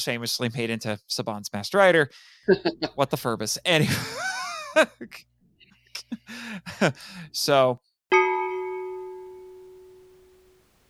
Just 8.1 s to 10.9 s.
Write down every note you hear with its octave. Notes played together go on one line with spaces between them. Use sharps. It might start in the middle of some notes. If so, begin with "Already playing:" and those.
F#4 A5 D#6 C#7